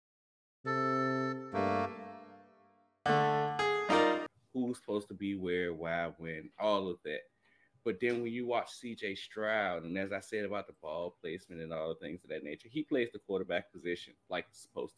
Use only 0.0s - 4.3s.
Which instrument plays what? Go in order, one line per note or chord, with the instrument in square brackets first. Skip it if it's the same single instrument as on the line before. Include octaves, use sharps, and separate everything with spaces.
[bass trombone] C3 [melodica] A4
[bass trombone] G2 [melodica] A3 A#3
[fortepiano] D3 A3
G#4
G3 D#4 F4 A#4 D5